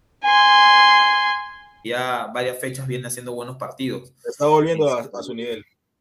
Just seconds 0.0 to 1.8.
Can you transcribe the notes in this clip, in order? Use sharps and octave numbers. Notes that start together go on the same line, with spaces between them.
G#5 C6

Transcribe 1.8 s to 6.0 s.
Ya varias fechas viene haciendo buenos partidos. Está volviendo a, su nivel.